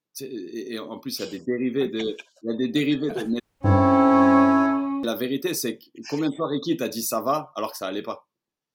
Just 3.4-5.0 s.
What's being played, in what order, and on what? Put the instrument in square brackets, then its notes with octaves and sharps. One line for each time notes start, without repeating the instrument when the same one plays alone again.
[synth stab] G2 [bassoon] C4 [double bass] C#4 [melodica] E4 A4 C#5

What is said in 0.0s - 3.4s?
Et, en plus, il y a des dérivés de, il y a des dérivés mais